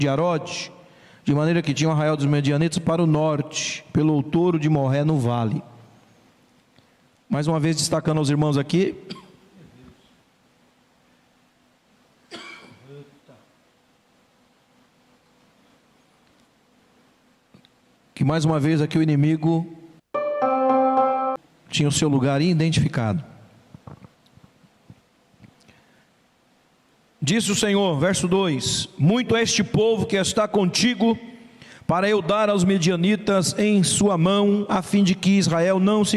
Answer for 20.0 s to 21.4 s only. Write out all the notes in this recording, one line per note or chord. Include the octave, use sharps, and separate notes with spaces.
D5
C4
C4
C4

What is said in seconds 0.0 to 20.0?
Arode, de maneira que tinham o arraial dos medianitas para o norte, pelo outouro de Morré no vale. Mais uma vez destacando aos irmãos aqui, mais uma vez aqui o inimigo